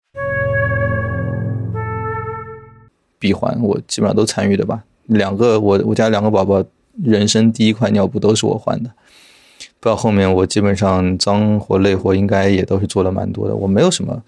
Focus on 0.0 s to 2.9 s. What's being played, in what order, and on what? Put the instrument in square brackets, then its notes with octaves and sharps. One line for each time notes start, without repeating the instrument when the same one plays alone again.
[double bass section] F1 A2 [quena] C#5
[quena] A4